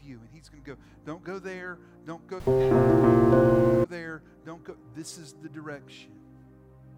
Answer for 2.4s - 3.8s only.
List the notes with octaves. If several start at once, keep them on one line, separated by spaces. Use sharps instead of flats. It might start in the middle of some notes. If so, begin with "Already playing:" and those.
C3 G4
A#2
C3
E4
A#2
C3 C5